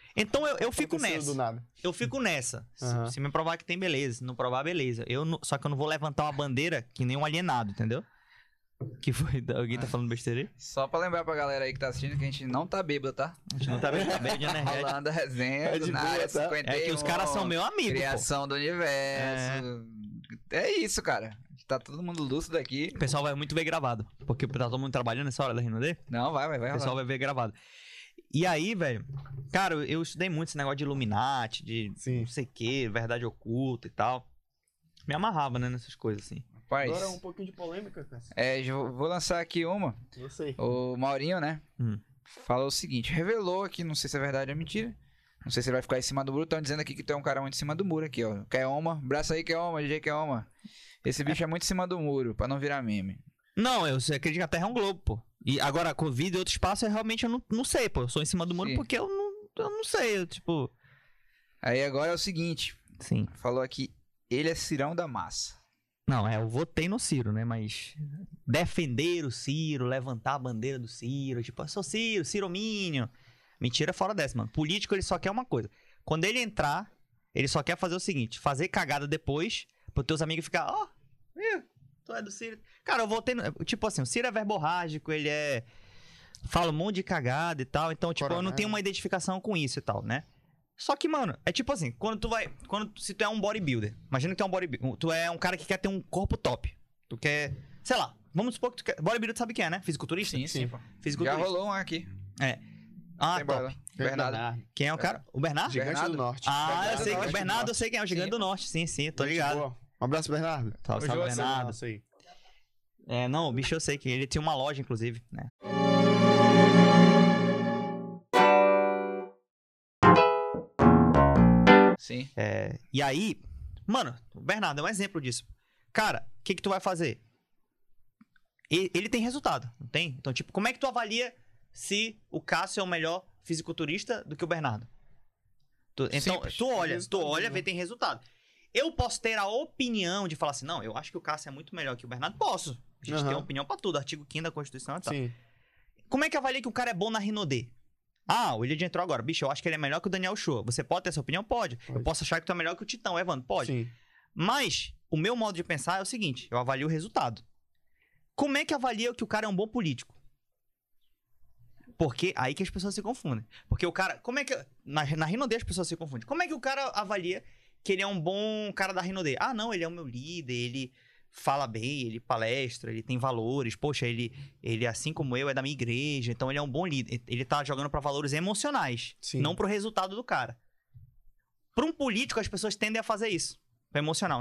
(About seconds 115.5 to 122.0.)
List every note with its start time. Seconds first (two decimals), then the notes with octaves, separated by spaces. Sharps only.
115.65 A#2 F3 G3 G#3 C#4 D5
118.33 G3 D4 F#4 B4
120.03 G#2 C3 F3 C4
120.15 G#4 B4 E5
120.79 E2 A#2 C#3
121.14 C#2
121.36 A#1
121.67 G3 B3 D4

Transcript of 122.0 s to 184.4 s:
Sim. É, e aí, mano, o Bernardo é um exemplo disso. Cara, o que que tu vai fazer? Ele tem resultado, não tem? Então, tipo, como é que tu avalia se o Cássio é o melhor fisiculturista do que o Bernardo? Tu- então, Simples. tu olha, tu olha, né? vê, tem resultado. Eu posso ter a opinião de falar assim, não, eu acho que o Cássio é muito melhor que o Bernardo. Posso. A gente Aham. tem uma opinião pra tudo, artigo 5 da Constituição e tal. Sim. Como é que avalia que o cara é bom na Rinodê? Ah, o William entrou agora. Bicho, eu acho que ele é melhor que o Daniel Show. Você pode ter essa opinião? Pode. Eu Pode. posso achar que tu é melhor que o Titão, Evandro? Pode. Sim. Mas o meu modo de pensar é o seguinte: eu avalio o resultado. Como é que avalia que o cara é um bom político? Porque aí que as pessoas se confundem. Porque o cara. Como é que. Na, na Rinodê as pessoas se confundem. Como é que o cara avalia que ele é um bom cara da Rinodê? Ah, não, ele é o meu líder, ele fala bem, ele palestra, ele tem valores. Poxa, ele, ele assim como eu, é da minha igreja, então ele é um bom líder. Ele tá jogando pra valores emocionais, Sim. não pro resultado do cara. Pra um político, as pessoas tendem a fazer isso. Pra emocional.